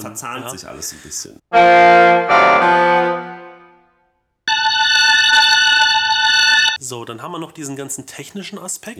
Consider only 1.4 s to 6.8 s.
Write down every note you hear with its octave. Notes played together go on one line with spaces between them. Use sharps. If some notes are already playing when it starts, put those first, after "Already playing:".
F3 A#3
A2 C3 D#3 F#3 D5 F5
F3 B3
A5 F#6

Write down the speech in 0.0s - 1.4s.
verzahnt ja. sich alles ein bisschen.